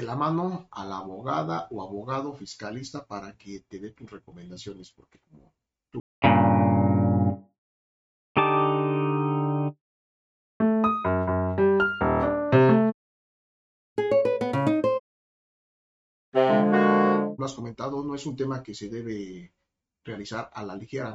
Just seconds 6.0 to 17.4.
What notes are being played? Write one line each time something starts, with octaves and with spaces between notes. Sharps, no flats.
G2 A#2 C#3
D3 D#4 G4 A5 D6
A3
D#6
F#2
F#2
G3
F6
D#1
D4
C3
A3
G#4
C#5
B4
B3
C#3
D#4
C5
C3
D3 F3 G#3
A#3 F#4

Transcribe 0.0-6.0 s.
la mano a la abogada o abogado fiscalista para que te dé tus recomendaciones, porque como tú